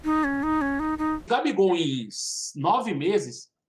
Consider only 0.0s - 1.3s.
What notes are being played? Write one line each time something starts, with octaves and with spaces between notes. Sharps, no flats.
D#4
C#4
D#4
C#4
D#4
D#4